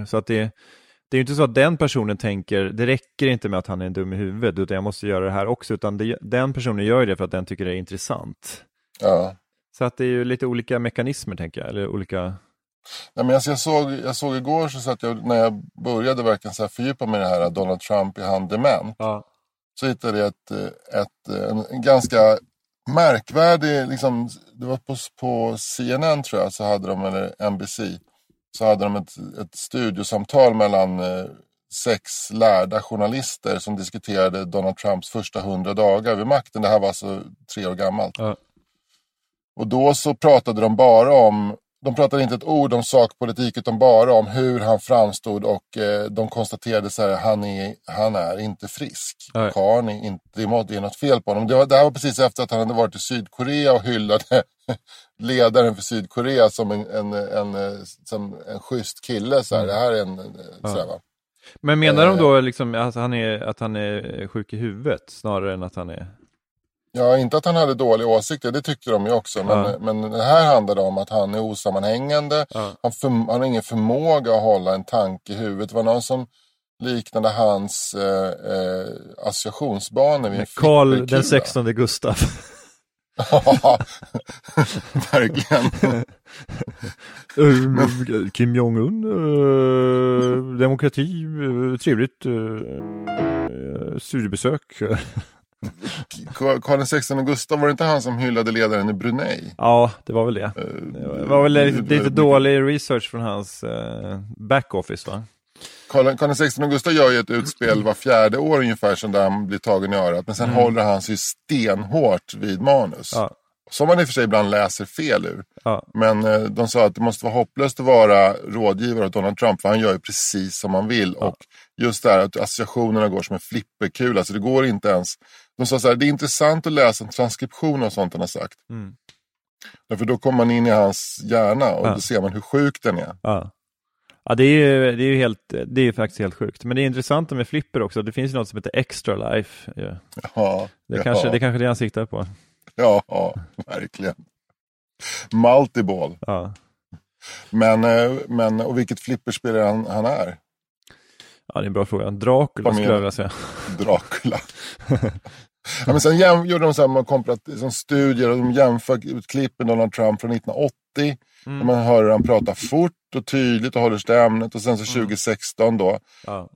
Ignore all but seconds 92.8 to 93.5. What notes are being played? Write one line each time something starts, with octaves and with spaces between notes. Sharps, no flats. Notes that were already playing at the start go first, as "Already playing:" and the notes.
Already playing: G#2 E3
F5
E2 C#3 E3 E5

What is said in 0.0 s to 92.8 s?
Så att det, det är ju inte så att den personen tänker, det räcker inte med att han är en dum i huvudet, utan jag måste göra det här också, utan det, den personen gör det för att den tycker det är intressant. Ja. Så att det är ju lite olika mekanismer, tänker jag, eller olika... Nej, men alltså jag, såg, jag såg igår så att jag, när jag började verkligen så här fördjupa mig i det här Donald Trump i han dement. Ja. Så hittade jag ett, ett, en, en ganska märkvärdig, liksom, det var på, på CNN tror jag, så hade de, eller NBC, så hade de ett, ett studiosamtal mellan eh, sex lärda journalister som diskuterade Donald Trumps första hundra dagar vid makten. Det här var alltså tre år gammalt. Ja. Och då så pratade de bara om, de pratade inte ett ord om sakpolitik utan bara om hur han framstod och eh, de konstaterade så här, han är, han är inte frisk. Karn är inte, det är något fel på honom. Det, var, det här var precis efter att han hade varit i Sydkorea och hyllade ledaren för Sydkorea som en, en, en, som en schysst kille. Så här. Mm. Det här är en, ja. så här, va? Men menar de då eh. liksom att han, är, att han är sjuk i huvudet snarare än att han är... Ja, inte att han hade dåliga åsikter, det tyckte de ju också. Men, ja. men det här handlade om att han är osammanhängande. Ja. Han, för, han har ingen förmåga att hålla en tanke i huvudet. Det var någon som liknade hans eh, eh, associationsbanor vid Karl den 16 Gustav. Ja, verkligen. Uh, Kim Jong-Un, uh, demokrati, uh, trevligt